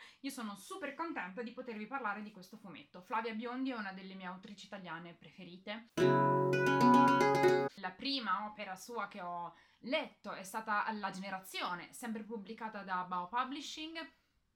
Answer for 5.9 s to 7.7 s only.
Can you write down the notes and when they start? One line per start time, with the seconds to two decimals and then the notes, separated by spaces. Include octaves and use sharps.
5.97 C#3 F#3 B3 E4
6.53 B4
6.66 C#4
6.81 B3
6.94 C#4
7.08 C#4
7.21 G#4
7.35 G#4
7.43 F#4
7.48 G#4